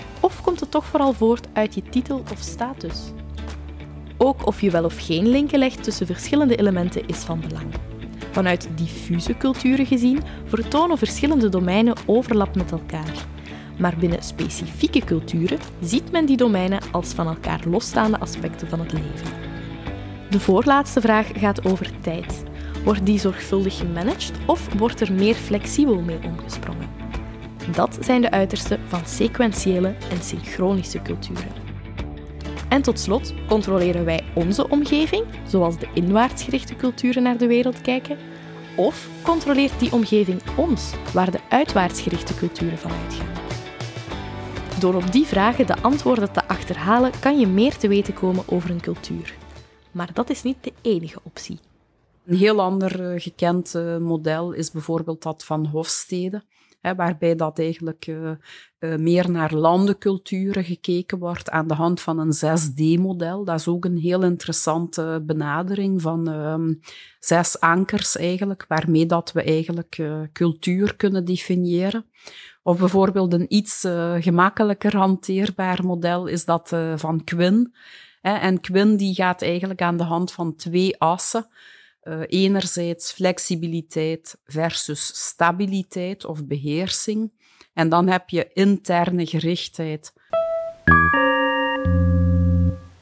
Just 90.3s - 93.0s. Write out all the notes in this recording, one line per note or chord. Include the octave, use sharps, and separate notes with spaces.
E5
E2 D6 G#6
C#4 C5 A#5
F2